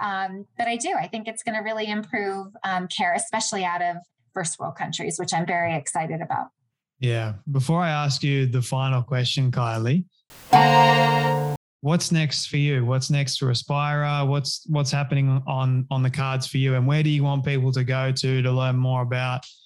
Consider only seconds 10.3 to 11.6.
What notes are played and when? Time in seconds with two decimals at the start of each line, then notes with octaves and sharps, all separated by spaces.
10.53 D3 A#3 C5 F#5 A5 A#5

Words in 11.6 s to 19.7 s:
what's next for you? What's next for Aspira? What's what's happening on on the cards for you? And where do you want people to go to to learn more about